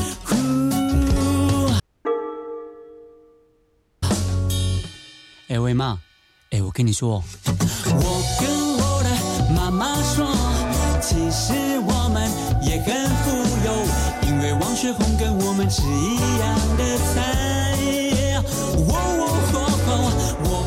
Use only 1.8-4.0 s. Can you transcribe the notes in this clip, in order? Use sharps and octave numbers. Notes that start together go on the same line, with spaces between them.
D4 D#4 G#4 A#4 F5 D6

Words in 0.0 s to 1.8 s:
呼，